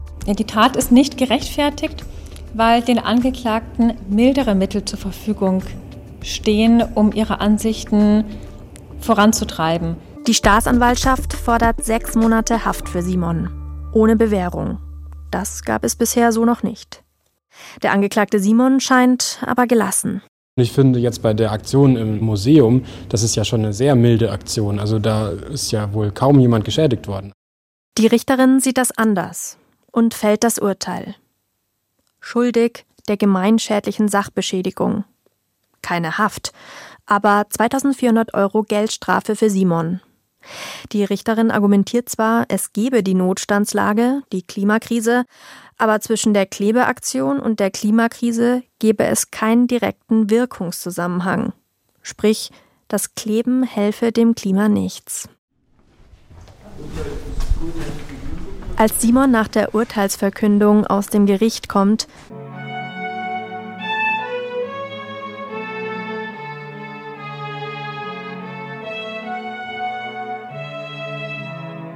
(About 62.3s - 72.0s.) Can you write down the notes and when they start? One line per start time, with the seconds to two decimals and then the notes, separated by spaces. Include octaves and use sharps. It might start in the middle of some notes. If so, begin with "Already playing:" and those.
Already playing: C#3 F#3 A3
62.56 F#5
62.97 A2 F#3 A3
63.81 B2 F#3 A3 A5
64.23 B4
64.65 A2 G#3 C#5
65.49 B2 F#3 A3 A4
66.33 D3 G#3 A4
66.75 A4
67.17 D3 A3 G#4
68.01 C#3 F#3 A3
68.42 A4
68.84 B2 A3 E5
69.26 F#5
69.68 B2 A3
70.52 D3 G#3 E5
71.36 C#3 E3 G#3